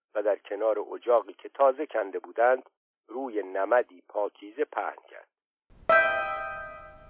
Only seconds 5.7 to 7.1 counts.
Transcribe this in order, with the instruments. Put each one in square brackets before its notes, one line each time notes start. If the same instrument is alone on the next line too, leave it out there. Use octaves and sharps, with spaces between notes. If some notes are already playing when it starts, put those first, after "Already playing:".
[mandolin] D#5 G5 [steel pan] E5